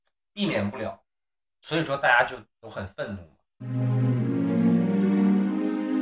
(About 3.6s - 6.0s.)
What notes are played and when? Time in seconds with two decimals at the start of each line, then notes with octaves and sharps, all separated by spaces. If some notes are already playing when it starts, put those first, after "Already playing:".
Already playing: B2 G#3 C4
4.08 A2 F3 A#3 C#4
4.65 G3 A#3 D4 F#4
5.21 G#3 C4 D#4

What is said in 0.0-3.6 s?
避免不了，所以说大家就都很愤怒。